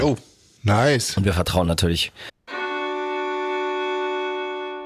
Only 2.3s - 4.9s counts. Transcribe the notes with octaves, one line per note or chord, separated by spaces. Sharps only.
D4 F#4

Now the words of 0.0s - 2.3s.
Jo, nice. Und wir vertrauen natürlich